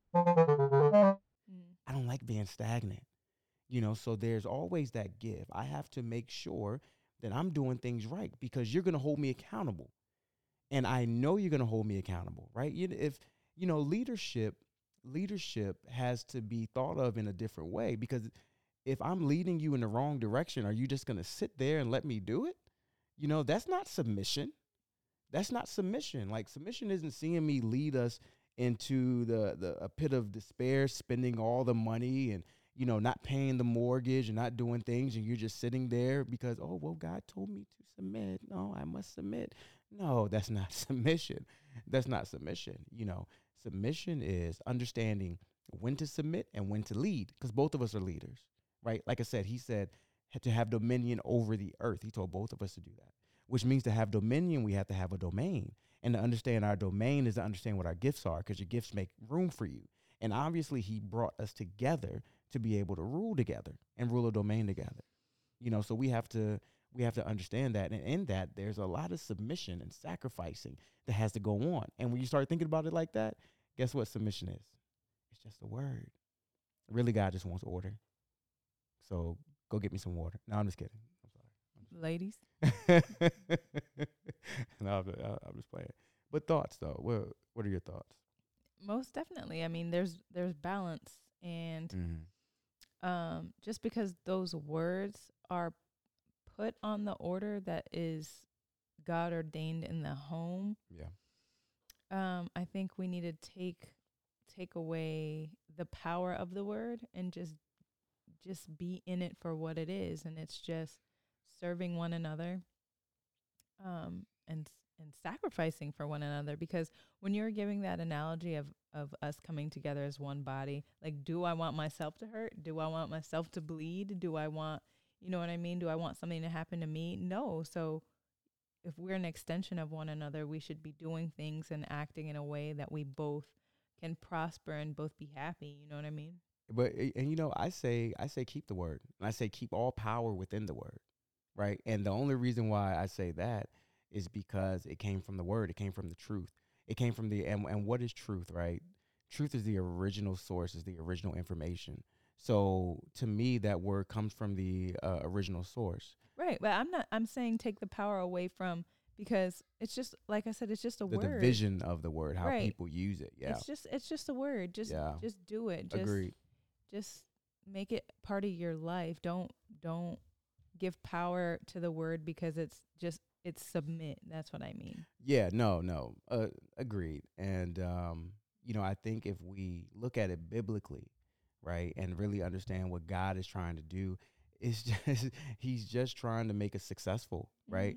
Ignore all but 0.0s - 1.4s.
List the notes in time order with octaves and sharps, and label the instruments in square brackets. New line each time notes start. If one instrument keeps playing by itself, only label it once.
[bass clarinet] F3
F3
E3
D3
C#3
C#3
D3
G#3
G3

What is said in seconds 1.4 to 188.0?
Mm. I don't like being stagnant. You know, so there's always that give. I have to make sure that I'm doing things right because you're going to hold me accountable. And I know you're going to hold me accountable, right? You, if, you know, leadership, leadership has to be thought of in a different way because if I'm leading you in the wrong direction, are you just going to sit there and let me do it? You know, that's not submission. That's not submission. Like submission isn't seeing me lead us into the the a pit of despair, spending all the money and you know not paying the mortgage and not doing things, and you're just sitting there because oh well, God told me to submit. No, I must submit. No, that's not submission. That's not submission. You know, submission is understanding when to submit and when to lead because both of us are leaders, right? Like I said, he said to have dominion over the earth. He told both of us to do that, which means to have dominion, we have to have a domain. And to understand our domain is to understand what our gifts are because your gifts make room for you. And obviously, he brought us together to be able to rule together and rule a domain together. You know, so we have to we have to understand that. And in that, there's a lot of submission and sacrificing that has to go on. And when you start thinking about it like that, guess what submission is? It's just a word. Really, God just wants order. So go get me some water. No, I'm just kidding. I'm sorry. I'm Ladies. no, I'm, I'm just playing. But thoughts though. What What are your thoughts? Most definitely. I mean, there's there's balance, and mm-hmm. um, just because those words are put on the order that is God ordained in the home. Yeah. Um, I think we need to take take away the power of the word and just just be in it for what it is and it's just serving one another um and and sacrificing for one another. Because when you're giving that analogy of of us coming together as one body like do i want myself to hurt? Do i want myself to bleed? Do i want you know what i mean? Do i want something to happen to me? No. So if we're an extension of one another we should be doing things and acting in a way that we both can prosper and both be happy you know what i mean but and you know i say i say keep the word and i say keep all power within the word right and the only reason why i say that is because it came from the word, it came from the truth. It came from the and, and what is truth, right? Truth is the original source, is the original information. So to me, that word comes from the uh, original source. Right, but I'm not. I'm saying take the power away from because it's just like I said, it's just a the word. The vision of the word, how right. people use it. Yeah, it's just it's just a word. Just yeah. just do it. Just, Agreed. Just make it part of your life. Don't don't give power to the word because it's just it's submit. That's what I mean. Yeah, no, no. Uh, agreed. And um, you know, I think if we look at it biblically, right, and really understand what God is trying to do, it's just he's just trying to make us successful, right?